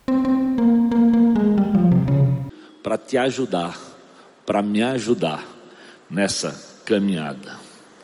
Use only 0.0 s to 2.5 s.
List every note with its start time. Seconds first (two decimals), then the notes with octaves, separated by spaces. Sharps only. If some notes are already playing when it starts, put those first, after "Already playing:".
0.08 C4
0.25 C4
0.58 A#3
0.91 A#3
1.13 A#3
1.36 G#3
1.58 G3
1.75 F3
1.92 C3
2.08 C#3